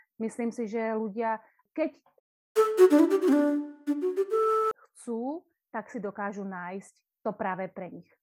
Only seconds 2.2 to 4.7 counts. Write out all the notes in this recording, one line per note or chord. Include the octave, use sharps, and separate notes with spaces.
A4
F#4
D4
E4
G4
F#4
C4
D4
D4
F#4
G4
A4